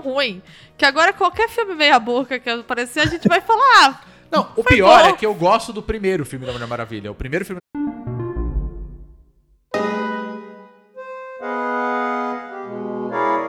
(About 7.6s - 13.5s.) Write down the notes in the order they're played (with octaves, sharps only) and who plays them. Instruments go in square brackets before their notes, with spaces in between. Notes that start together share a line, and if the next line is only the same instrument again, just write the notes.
[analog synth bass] D4
A#3
B2
F4
A#1
G1
[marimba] G3 A3 [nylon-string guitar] G4 G#4 [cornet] B4 [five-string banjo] D#5
[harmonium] C5
B3 G#4 B4 D#5 F5 F#5
G4
B2 G#3
E4 G#4 A#4 C#5 D5 F5